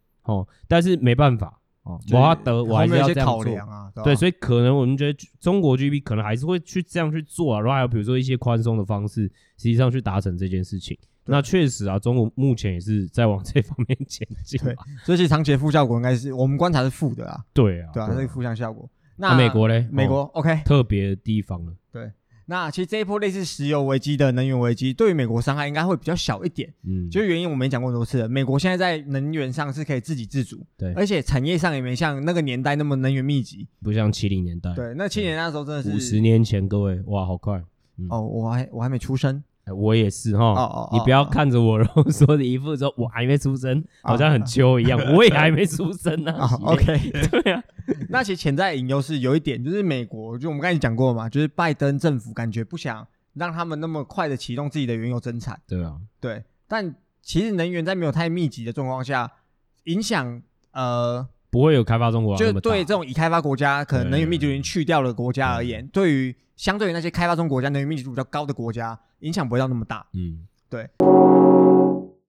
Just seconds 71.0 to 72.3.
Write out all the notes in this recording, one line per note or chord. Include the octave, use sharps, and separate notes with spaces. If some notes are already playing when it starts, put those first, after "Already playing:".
Already playing: D#2 C#3 F#3